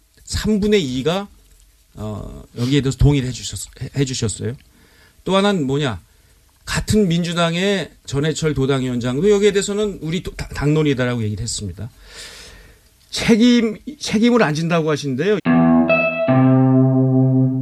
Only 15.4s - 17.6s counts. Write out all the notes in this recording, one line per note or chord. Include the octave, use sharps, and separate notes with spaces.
E2
E5
C3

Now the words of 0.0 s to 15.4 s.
3분의 2가 어, 여기에 대해서 동의를 해주셨, 해주셨어요. 또 하나는 뭐냐. 같은 민주당의 전해철 도당위원장도 여기에 대해서는 우리 당론이다라고 얘기를 했습니다. 책임, 책임을 안 진다고 하시는데요.